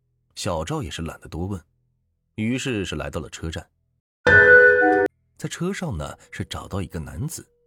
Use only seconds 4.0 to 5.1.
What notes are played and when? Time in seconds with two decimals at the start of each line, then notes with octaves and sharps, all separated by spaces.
4.27 G#4 B4 F#6 G6 A6
4.81 D#4 G4 F#5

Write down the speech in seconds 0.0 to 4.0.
小赵也是懒得多问，于是是来到了车站，